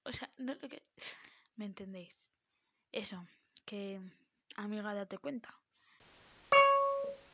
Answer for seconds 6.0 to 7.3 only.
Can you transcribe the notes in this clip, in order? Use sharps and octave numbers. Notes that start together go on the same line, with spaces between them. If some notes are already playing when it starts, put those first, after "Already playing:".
C#5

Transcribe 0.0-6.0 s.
O sea, no lo que. ¿Me entendéis? Eso, que amiga date cuenta.